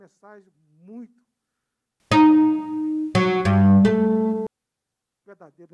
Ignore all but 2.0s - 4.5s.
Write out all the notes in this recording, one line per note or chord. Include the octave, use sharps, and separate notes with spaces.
D#4
F#3
G2
A3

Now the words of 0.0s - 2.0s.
mensagem muito